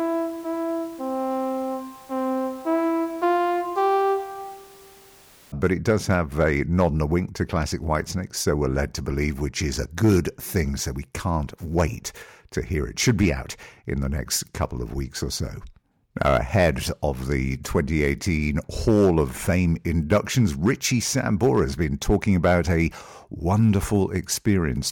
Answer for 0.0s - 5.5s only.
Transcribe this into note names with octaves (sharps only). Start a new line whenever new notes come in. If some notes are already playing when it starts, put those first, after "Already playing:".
Already playing: E4
E4
C4
C4
E4
F4
G4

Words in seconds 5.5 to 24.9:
but it does have a nod and a wink to classic Whitesnake, so we're led to believe, which is a good thing. So we can't wait to hear it. Should be out in the next couple of weeks or so. Ahead of the 2018 Hall of Fame inductions, Richie Sambora has been talking about a wonderful experience